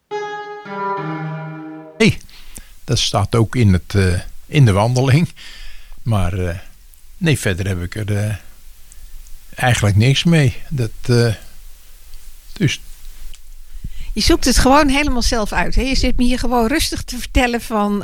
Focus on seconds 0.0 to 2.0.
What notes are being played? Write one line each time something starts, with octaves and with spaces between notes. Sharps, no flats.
G#4
G3
D#3